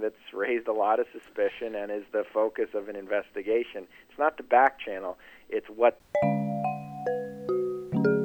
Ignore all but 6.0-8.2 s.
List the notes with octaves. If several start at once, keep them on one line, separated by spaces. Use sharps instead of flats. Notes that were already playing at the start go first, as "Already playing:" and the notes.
D5
D3 G#3 C#4 F5
F#5
B4
F#4
D3 F#3 A3 C#4
G#4